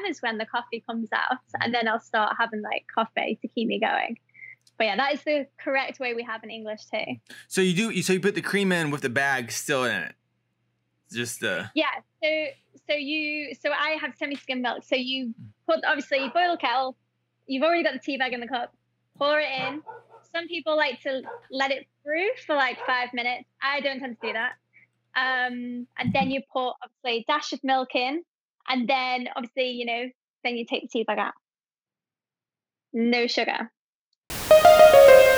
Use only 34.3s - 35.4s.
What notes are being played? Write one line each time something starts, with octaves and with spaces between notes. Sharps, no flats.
D#5
F5
D#5
C#5
C5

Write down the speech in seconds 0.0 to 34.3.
is when the coffee comes out, and then I'll start having like coffee to keep me going. But yeah, that is the correct way we have in English too. So you do. So you put the cream in with the bag still in it. Just uh. Yeah. So so you so I have semi-skim milk. So you put obviously you boil a kettle. You've already got the tea bag in the cup. Pour it in. Some people like to let it through for like five minutes. I don't tend to do that. Um, and then you pour obviously a dash of milk in, and then obviously you know then you take the tea bag out. No sugar.